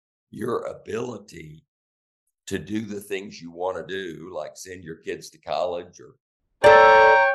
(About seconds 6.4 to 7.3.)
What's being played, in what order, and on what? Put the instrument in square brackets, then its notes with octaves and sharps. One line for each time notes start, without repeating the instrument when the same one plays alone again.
[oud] A4 D5 [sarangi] C#5 [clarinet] G5 [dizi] A#5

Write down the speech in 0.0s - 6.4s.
your ability to do the things you want to do, like send your kids to college or